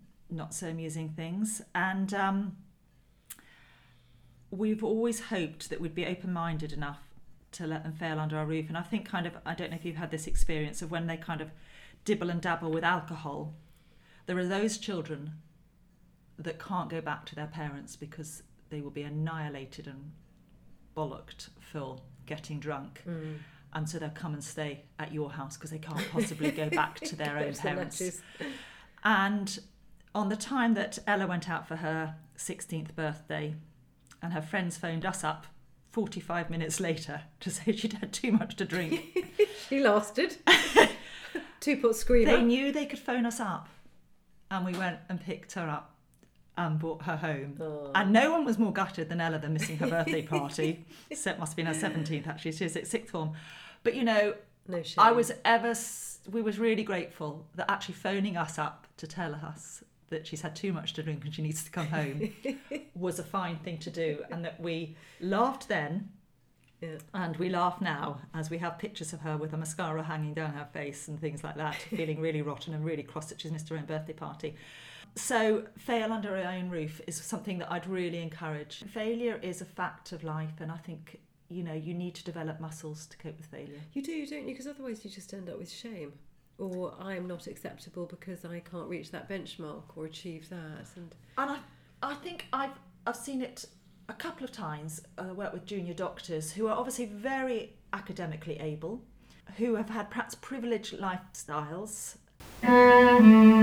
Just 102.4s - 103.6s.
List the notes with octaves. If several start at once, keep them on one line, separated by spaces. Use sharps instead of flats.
B3
A3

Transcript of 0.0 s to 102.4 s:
not so amusing things. And um, we've always hoped that we'd be open minded enough to let them fail under our roof. And I think, kind of, I don't know if you've had this experience of when they kind of dibble and dabble with alcohol, there are those children that can't go back to their parents because they will be annihilated and bollocked for getting drunk. Mm. And so they'll come and stay at your house because they can't possibly go back to their own parents. And on the time that Ella went out for her 16th birthday, and her friends phoned us up 45 minutes later to say she'd had too much to drink, She lasted. Two pot screamer. they knew they could phone us up. And we went and picked her up and brought her home. Oh. And no one was more gutted than Ella than missing her birthday party. so it must have been her 17th, actually. She was at sixth form. But you know, no. I was ever, we was really grateful that actually phoning us up to tell us that she's had too much to drink and she needs to come home was a fine thing to do, and that we laughed then, Yeah. And we laugh now as we have pictures of her with a mascara hanging down her face and things like that, feeling really rotten and really cross that she's missed her own birthday party. So, fail under her own roof is something that I'd really encourage. Failure is a fact of life, and I think, you know, you need to develop muscles to cope with failure. You do, don't you? Because otherwise you just end up with shame. Or I'm not acceptable because I can't reach that benchmark or achieve that. And And I, I think I've, I've seen it a couple of times uh, work with junior doctors who are obviously very academically able, who have had perhaps privileged lifestyles,